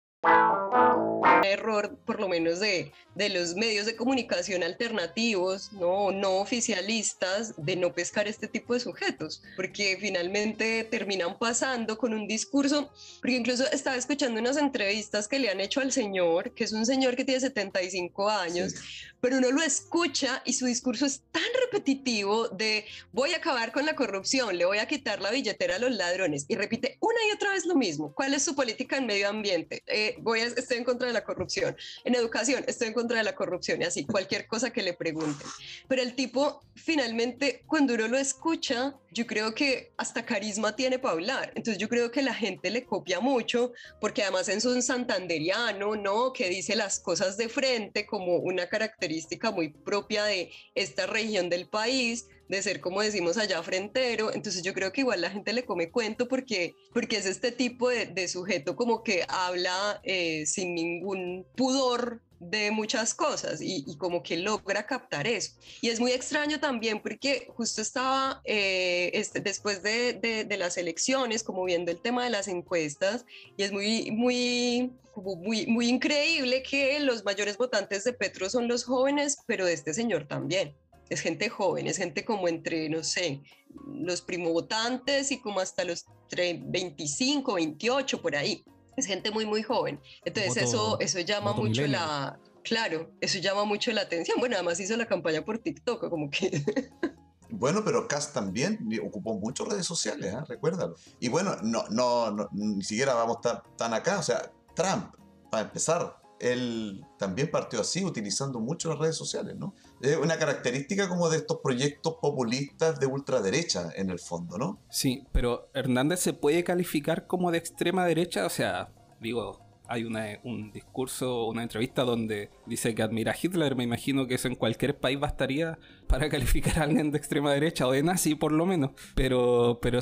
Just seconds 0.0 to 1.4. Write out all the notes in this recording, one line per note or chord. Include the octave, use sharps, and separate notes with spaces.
E3 A3 E4 B4
G3
A2 B3
A1
G2 C3 F3 C4 D#4